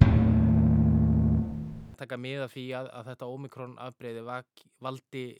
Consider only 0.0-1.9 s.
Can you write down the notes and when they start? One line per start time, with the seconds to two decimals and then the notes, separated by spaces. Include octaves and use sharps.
0.01 D#2 A2 C3 D#3